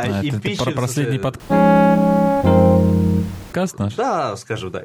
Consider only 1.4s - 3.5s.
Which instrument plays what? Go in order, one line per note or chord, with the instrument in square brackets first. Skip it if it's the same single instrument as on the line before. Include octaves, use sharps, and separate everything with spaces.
[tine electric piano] F3 G#3 D#4 [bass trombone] C#4
[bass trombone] C#4
[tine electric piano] F#2 F3 G#3 D#4 A#4 [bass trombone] C4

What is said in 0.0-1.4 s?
а, А, эпичен, про последний э,